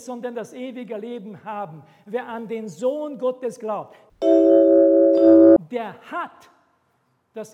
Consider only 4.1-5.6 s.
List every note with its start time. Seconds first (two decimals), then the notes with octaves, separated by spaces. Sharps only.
4.22 E4 G4 C#5 E5
5.14 E4 G4 C#5 E5